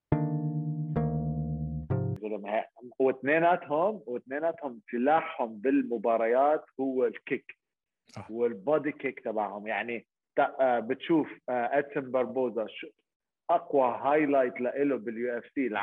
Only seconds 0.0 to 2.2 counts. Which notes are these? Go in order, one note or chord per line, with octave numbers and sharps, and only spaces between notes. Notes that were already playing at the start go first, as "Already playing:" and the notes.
D3 D#3 A#3 D4
D2 D#3 A#3
G#2 C3 F3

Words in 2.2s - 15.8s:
زلمة. واثنيناتهم واثنيناتهم سلاحهم بالمباريات هو ال kick صح. وال body kick تبعهم. يعني آه، بتشوف آه، إدسون باربوزا شو أقوى highlight له بال UFC